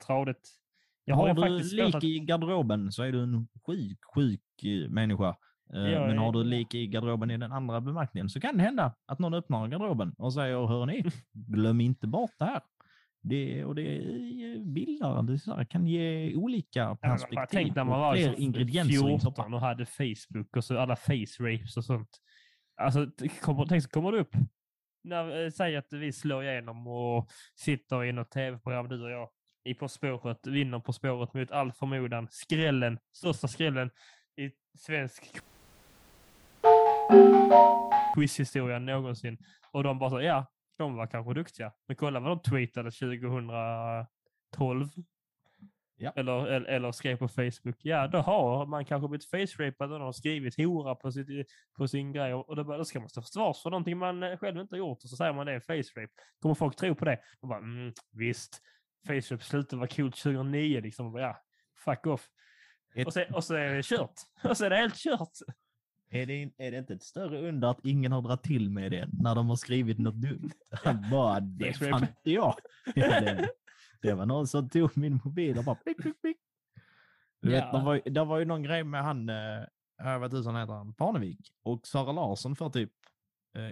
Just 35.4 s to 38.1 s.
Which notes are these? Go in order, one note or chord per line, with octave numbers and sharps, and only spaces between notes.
A4 F5 A5
G#5
A3 B3 G4 G#4
G5
D5 F5 A#5
G#5